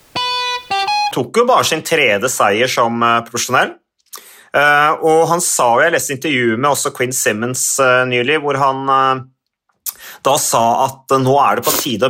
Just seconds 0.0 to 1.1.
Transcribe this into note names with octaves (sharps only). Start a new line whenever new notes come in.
B4
G4
G#5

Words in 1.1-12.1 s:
tok jo bare sin tredje seier som uh, profesjonell. og han sa jo, Jeg leste intervjuet med også Quinn Simmons nylig, hvor han da sa at nå er det på tide